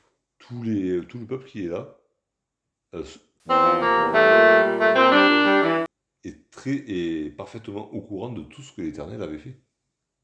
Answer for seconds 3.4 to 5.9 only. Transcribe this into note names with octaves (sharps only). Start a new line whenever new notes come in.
E2 C4
F3
C3 A#3
E2
G3 A3
A#2
G3
A#2
G3 A3
A#2 C4
G3 D4
A#2
G3
E3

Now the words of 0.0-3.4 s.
tout, le peuple qui est là euh,